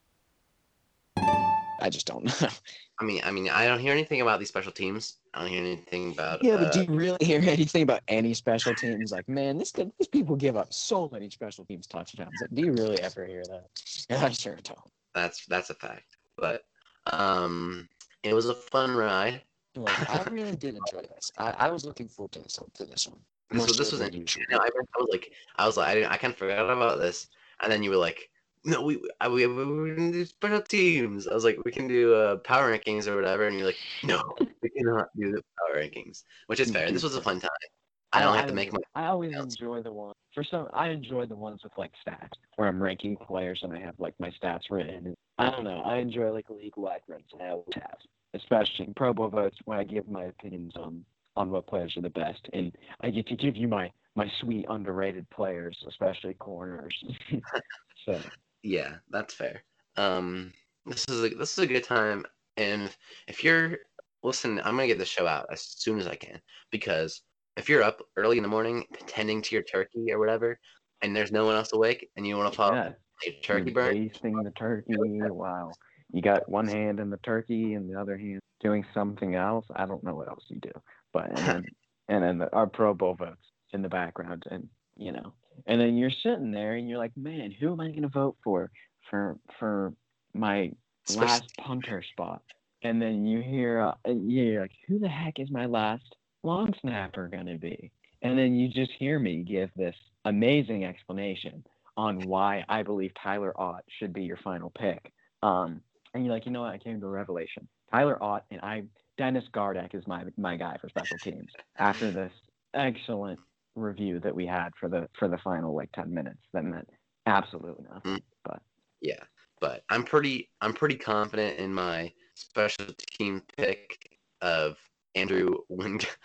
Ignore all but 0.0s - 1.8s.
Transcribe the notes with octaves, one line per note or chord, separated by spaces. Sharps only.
G#5
A5
D5
A5